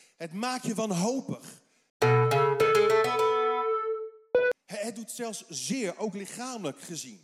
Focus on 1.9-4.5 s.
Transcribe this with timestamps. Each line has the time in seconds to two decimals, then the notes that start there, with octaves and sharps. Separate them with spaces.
2.02 B2 A4
2.31 C#3
2.60 D#3 A4
2.75 G#3
2.90 A3
3.04 B3
3.19 B3
4.35 B4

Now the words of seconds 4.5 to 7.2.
Het doet zelfs zeer, ook lichamelijk gezien.